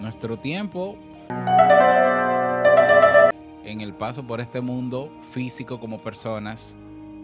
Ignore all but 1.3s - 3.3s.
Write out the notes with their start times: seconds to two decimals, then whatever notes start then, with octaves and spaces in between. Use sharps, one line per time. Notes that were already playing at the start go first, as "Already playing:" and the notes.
Already playing: B2 F#3
1.47 F#5
1.59 E5
1.70 D5
1.80 C5
2.65 D5
2.77 E5
2.89 D5
3.02 E5
3.14 D5